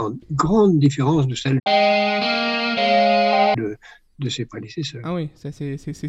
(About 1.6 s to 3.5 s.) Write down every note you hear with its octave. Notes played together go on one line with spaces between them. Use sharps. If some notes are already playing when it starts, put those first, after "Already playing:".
G#3 D#5 G5
A#3
G#3 C#5 F5
D#5 G5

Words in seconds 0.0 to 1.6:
en grande différence de celle